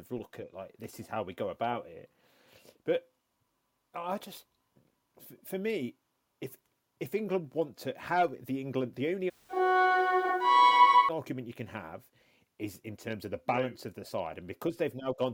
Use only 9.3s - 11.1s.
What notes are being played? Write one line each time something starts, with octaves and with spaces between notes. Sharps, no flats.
F#4
B5 C#6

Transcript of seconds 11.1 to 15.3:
argument you can have is in terms of the balance of the side, and because they've now gone